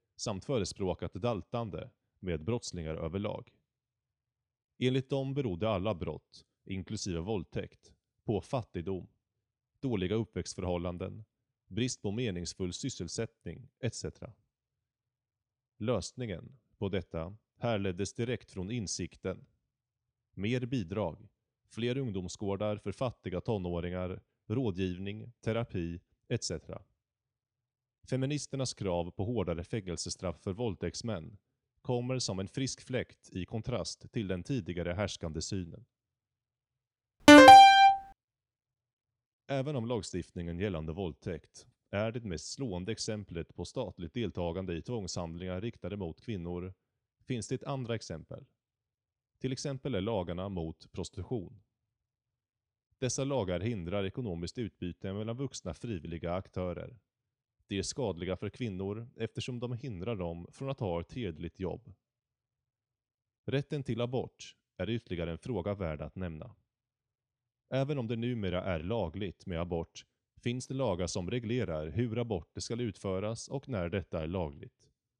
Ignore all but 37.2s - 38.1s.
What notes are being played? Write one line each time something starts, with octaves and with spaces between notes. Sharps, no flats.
D4
C5
G5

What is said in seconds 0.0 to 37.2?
samt förespråkat daltande med brottslingar överlag. Enligt dem berodde alla brott, inklusive våldtäkt, på fattigdom, dåliga uppväxtförhållanden, brist på meningsfull sysselsättning etc. Lösningen på detta härleddes direkt från insikten. Mer bidrag, fler ungdomsgårdar för fattiga tonåringar, rådgivning, terapi etc. Feministernas krav på hårdare fängelsestraff för våldtäktsmän kommer som en frisk fläkt i kontrast till den tidigare härskande synen.